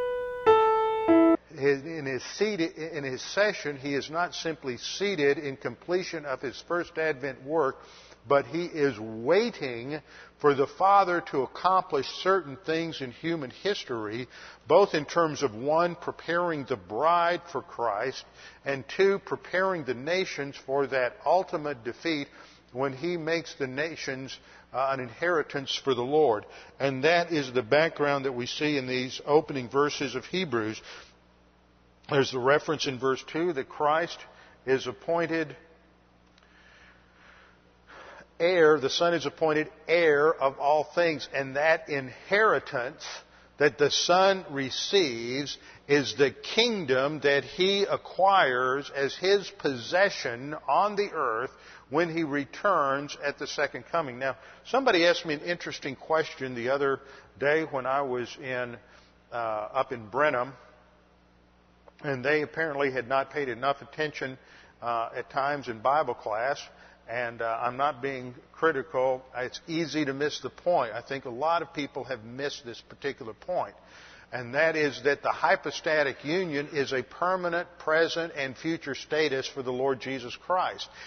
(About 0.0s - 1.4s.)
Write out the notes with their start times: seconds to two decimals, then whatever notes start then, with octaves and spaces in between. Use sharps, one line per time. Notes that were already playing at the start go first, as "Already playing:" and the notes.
Already playing: B4
0.46 A4
1.08 E4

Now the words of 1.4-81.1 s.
In his, seat, in his session, he is not simply seated in completion of his first Advent work, but he is waiting for the Father to accomplish certain things in human history, both in terms of one, preparing the bride for Christ, and two, preparing the nations for that ultimate defeat when he makes the nations uh, an inheritance for the Lord. And that is the background that we see in these opening verses of Hebrews. There's the reference in verse 2 that Christ is appointed heir, the Son is appointed heir of all things, and that inheritance that the Son receives is the kingdom that He acquires as His possession on the earth when He returns at the second coming. Now, somebody asked me an interesting question the other day when I was in, uh, up in Brenham, and they apparently had not paid enough attention uh, at times in Bible class and uh, I'm not being critical. It's easy to miss the point. I think a lot of people have missed this particular point. And that is that the hypostatic union is a permanent present and future status for the Lord Jesus Christ.